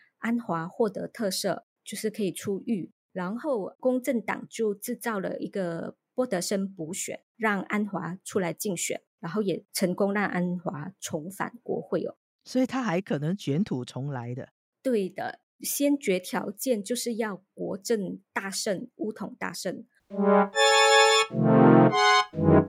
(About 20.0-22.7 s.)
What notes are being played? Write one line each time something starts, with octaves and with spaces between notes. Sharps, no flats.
G3 G#3
A4 C#5 G#5 A6
C3 D#3 F3 A3
G#4 F#5 C6
F#2 D#3 E3 G#3